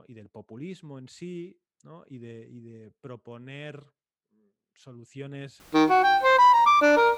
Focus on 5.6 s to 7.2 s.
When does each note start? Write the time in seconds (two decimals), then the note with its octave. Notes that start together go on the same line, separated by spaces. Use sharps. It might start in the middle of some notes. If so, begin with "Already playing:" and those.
5.74 D#3
5.90 F#4
6.03 G5
6.23 C5
6.38 B5
6.53 A#5
6.66 D6
6.82 D4
6.97 A#4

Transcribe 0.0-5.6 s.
y del populismo en sí, ¿no? Y de, de proponer soluciones